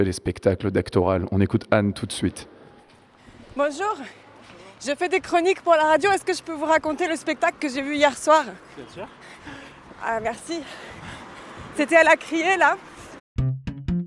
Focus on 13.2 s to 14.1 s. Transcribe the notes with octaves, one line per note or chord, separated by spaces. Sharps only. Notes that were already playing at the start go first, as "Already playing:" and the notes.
C3
C#3
F3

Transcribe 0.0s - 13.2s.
les spectacles d'actoral. On écoute Anne tout de suite. Bonjour. Je fais des chroniques pour la radio. Est-ce que je peux vous raconter le spectacle que j'ai vu hier soir? Bien sûr. Ah, merci. C'était à la criée, là,